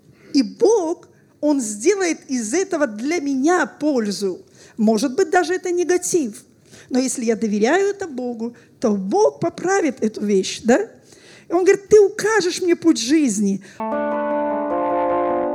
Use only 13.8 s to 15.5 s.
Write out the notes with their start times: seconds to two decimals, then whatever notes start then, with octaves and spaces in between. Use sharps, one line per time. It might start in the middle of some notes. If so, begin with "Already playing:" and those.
Already playing: A3
13.92 D4
14.11 B4
14.30 D4
14.50 G#3
14.70 F3
14.89 F3
15.09 F3
15.29 B3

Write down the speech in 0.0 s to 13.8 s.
И Бог, Он сделает из этого для меня пользу. Может быть, даже это негатив. Но если я доверяю это Богу, то Бог поправит эту вещь, да? И он говорит, ты укажешь мне путь жизни,